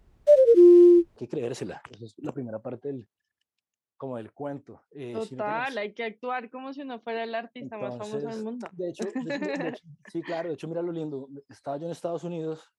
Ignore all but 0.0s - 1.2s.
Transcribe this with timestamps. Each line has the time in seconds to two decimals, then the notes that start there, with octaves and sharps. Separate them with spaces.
0.27 D5
0.37 C5
0.46 A#4
0.56 F4